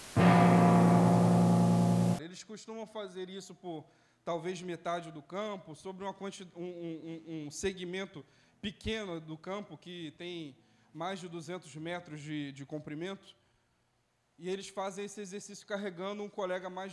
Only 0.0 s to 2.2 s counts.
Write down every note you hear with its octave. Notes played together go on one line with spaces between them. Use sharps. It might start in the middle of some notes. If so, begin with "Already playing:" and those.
A#2 F3 F#3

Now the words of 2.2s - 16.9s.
Eles costumam fazer isso por talvez metade do campo, sobre uma um, um, um segmento pequeno do campo que tem mais de 200 metros de, de comprimento. E eles fazem esse exercício carregando um colega mais